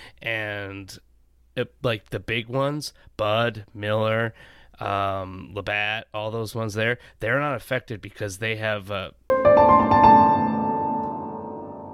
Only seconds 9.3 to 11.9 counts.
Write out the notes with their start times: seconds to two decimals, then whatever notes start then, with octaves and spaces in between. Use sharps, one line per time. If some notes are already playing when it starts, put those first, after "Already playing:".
Already playing: C5
9.45 D5
9.57 A5
9.69 C6
9.80 A5
9.91 A5
10.04 A5